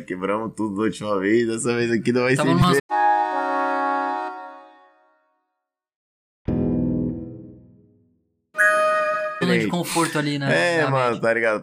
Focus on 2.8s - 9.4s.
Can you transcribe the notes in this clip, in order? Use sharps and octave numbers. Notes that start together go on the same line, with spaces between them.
D#4 F#4 G#5
C#4
B1 E2 G#2 B2
D#5 F#6 G#6 A#6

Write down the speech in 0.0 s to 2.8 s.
Quebramos tudo da última vez, dessa vez aqui não vai Tava ser numa zona de